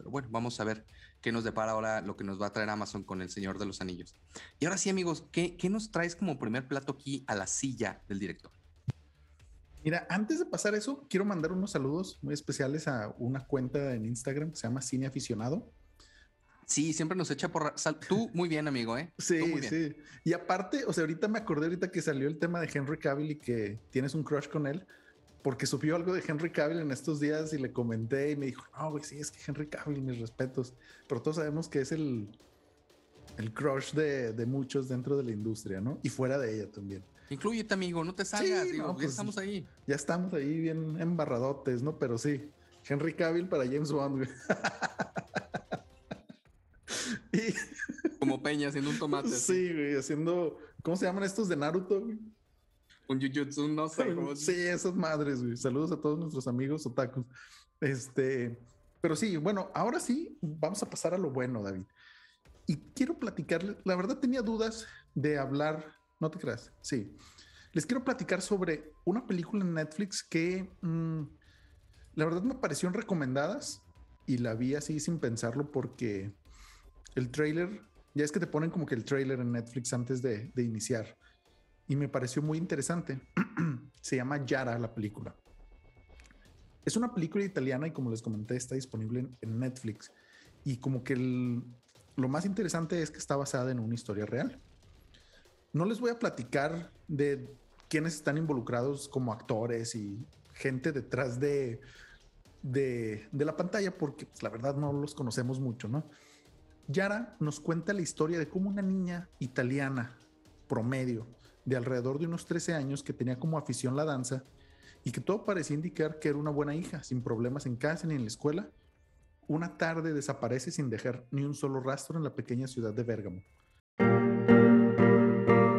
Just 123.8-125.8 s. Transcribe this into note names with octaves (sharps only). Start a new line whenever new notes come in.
A#2 G3 A#3
A#2 G3 A#3
A#2 G3 A#3
A#2 G3 A#3